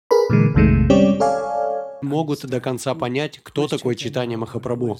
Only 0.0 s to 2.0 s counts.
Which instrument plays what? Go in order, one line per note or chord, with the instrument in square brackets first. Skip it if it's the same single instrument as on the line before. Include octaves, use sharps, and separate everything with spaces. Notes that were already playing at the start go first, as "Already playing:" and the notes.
[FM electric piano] G#4 A#4 B4 B5
A#2 D3 E3 G#3
A#1 F2 C3 D#3 G#3 A3
G3 C4 C#4 G4 C#5 D5
A4 C#5 D5 F5 G#5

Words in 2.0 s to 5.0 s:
могут до конца понять, кто такой читание Махапрабху